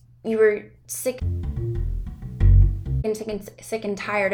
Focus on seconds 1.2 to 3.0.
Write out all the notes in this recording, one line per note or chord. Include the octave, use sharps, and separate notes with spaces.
F2
D2
A#2
E1
B3
B1
F#1
E4
C2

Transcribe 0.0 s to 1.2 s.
you were sick